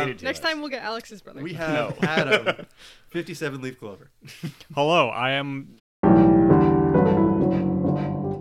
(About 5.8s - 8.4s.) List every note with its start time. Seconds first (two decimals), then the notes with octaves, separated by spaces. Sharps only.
6.03 B1 A2 E3 G3 G4
6.49 E2 D3 G3
6.94 A1 G2 F#3 B4
7.05 A4
7.17 E4
7.27 E4
7.39 F#1 F#2 D3 F#3
7.84 G1 G2 D3
8.24 G4